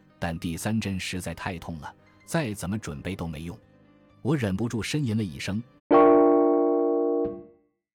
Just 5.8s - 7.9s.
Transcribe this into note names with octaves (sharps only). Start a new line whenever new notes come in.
D4 F4 A#4 E5 G5 C#6